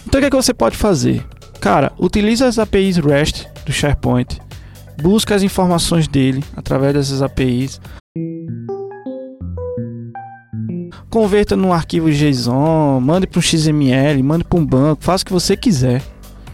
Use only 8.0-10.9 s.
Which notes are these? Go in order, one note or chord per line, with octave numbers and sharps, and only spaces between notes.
E3
A#2
G4
G#5
C4
F2
B4
A#2
G5
A2
F3